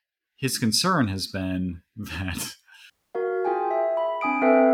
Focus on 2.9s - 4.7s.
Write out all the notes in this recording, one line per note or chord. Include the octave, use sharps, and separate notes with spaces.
F#4 A#4 F5
F4 G#4 G5 G#5
E5
B5
C4 D4 G#5 D#6 D7
C4 A4 B4 E5 G5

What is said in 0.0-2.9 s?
his concern has been that